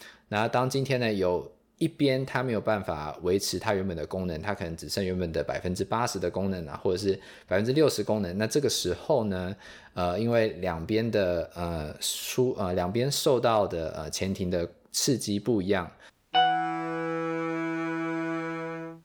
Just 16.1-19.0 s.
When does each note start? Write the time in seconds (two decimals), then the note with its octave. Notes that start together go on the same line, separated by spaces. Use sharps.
16.35 E3 F#5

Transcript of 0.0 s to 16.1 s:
那当今天呢有一边它没有办法维持它原本的功能，它可能只剩原本的百分之八十的功能啊，或者是百分之六十功能。那这个时候呢，呃，因为两边的呃输呃两边受到的呃前庭的刺激不一样，